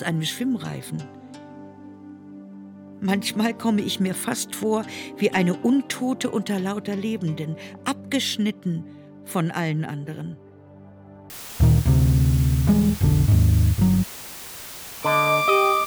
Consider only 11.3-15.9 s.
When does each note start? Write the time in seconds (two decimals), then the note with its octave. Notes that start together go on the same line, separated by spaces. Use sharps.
11.60 D2 A#2 D#3
11.85 D2 C3
12.68 D1 E3 G3 G#3
13.01 F1 B1 D3
13.28 D#2 G#2
13.78 G1 F#3
15.05 D3 D#5 D6
15.48 G4 D#5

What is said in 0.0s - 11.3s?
einem Schwimmreifen. Manchmal komme ich mir fast vor wie eine Untote unter lauter Lebenden, abgeschnitten von allen anderen.